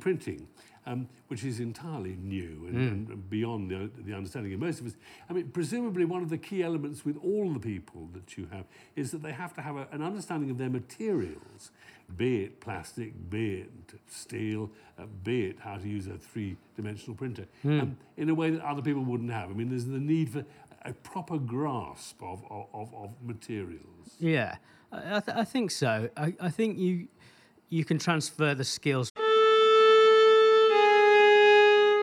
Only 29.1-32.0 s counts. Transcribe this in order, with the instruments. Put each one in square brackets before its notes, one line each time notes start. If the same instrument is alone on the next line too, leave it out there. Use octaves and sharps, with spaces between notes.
[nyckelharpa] A4
G#4